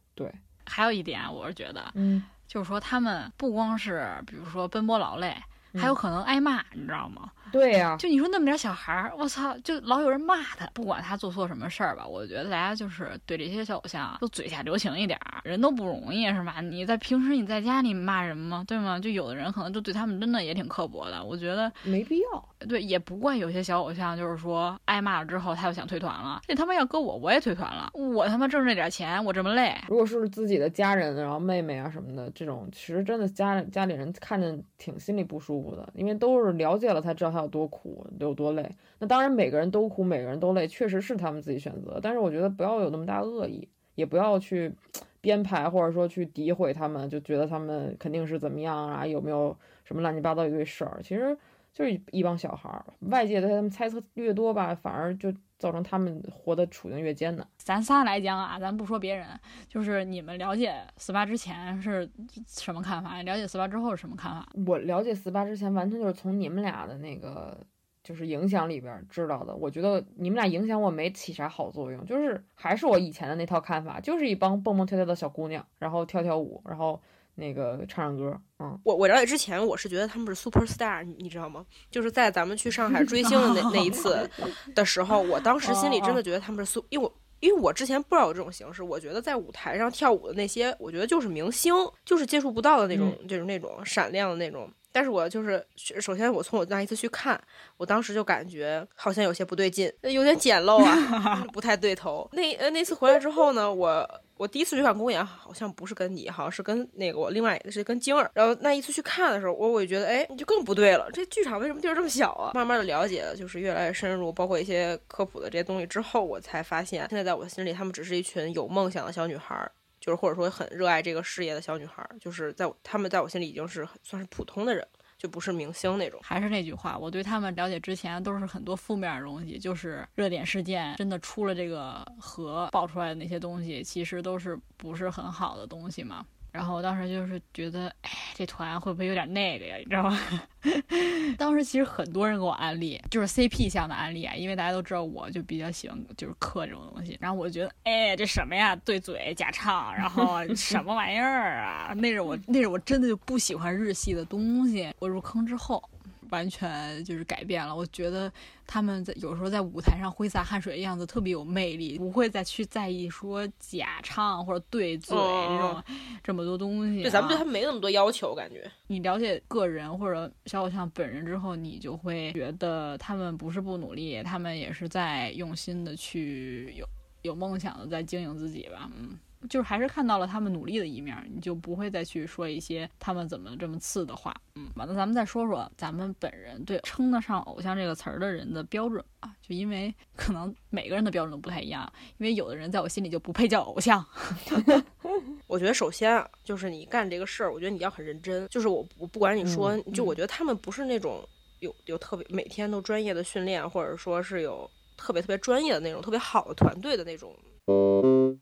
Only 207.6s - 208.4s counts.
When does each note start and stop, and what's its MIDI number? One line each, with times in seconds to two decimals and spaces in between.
207.68 207.99 43
208.02 208.26 48